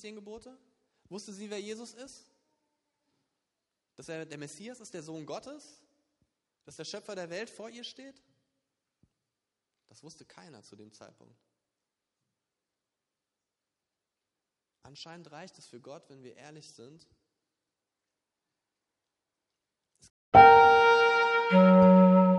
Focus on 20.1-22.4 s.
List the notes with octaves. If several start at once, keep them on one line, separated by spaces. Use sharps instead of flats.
A#4 G5
F#3